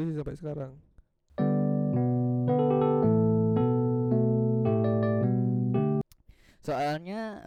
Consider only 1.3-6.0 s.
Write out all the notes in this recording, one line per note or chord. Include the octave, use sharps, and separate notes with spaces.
D3 G3 B3 D5
B2 B3
D3 B3 B4
A4
G4
A4
A2 E3 A3
B2 B3 A4
B2 A3
A2 A3 G4
D5
D5
B2 G3 B3
D3 A3 G4